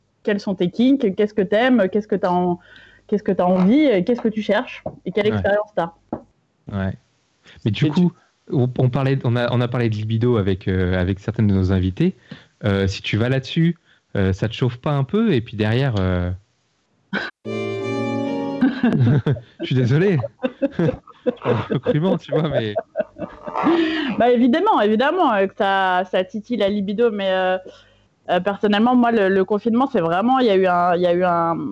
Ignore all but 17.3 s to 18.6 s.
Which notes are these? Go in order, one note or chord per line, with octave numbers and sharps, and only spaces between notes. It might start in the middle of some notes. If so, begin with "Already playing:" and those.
A2 F4 G4 D5
A#2 C#4 D5
G#1 A#4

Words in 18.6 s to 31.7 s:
je suis désolé. Crûment, tu vois, mais Bah évidemment, évidemment que ça, ça titille la libido, mais euh, euh, personnellement, moi, le, le confinement, c'est vraiment, il y a eu, un, il y a eu un-